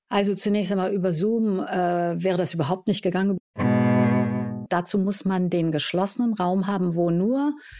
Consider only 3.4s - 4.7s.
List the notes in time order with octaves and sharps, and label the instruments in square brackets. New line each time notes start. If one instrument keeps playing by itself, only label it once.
[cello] G#2 B2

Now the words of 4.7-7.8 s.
Dazu muss man den geschlossenen Raum haben, wo nur